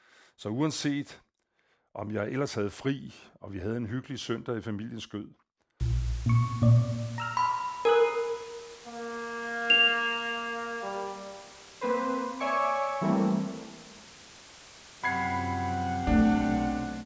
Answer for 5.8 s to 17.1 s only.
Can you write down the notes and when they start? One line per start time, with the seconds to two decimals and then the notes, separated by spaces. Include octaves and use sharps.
5.81 A#1
6.26 A#2 C#6
6.62 A#2 D5
7.18 A#5 E6 F6
7.37 B5
7.85 A#4 G#5 D#6 F#6
8.87 A#3
9.70 F7
10.82 G3
11.81 A#3 C4 B4 C5
12.40 C#5 D5 E5 G#5 C#6 D6
13.01 E3 G3 A3 A#3 C4 E4
15.04 F#2 C3 F3 F#5 B5 G#6 C7
16.07 B1 A3 D4